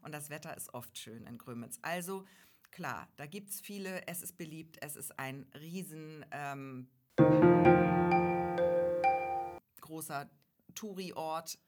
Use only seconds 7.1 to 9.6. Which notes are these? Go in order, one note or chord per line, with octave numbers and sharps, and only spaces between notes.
D#3 C5
F3
F3 G5
G5
C5
G5